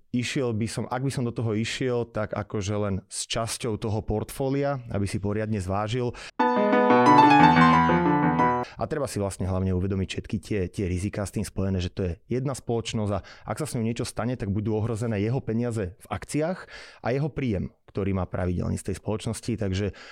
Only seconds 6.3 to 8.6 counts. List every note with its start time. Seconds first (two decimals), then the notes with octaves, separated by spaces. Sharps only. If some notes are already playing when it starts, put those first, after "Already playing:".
6.39 B3 A5
6.56 G#3
6.73 B3
6.90 B2
7.06 D3 B5
7.18 D3 A5
7.30 G#5
7.39 E2 A5
7.56 E2
7.61 C6
7.73 E2 B5
7.89 F3
8.05 D3
8.22 E2
8.39 B2 B5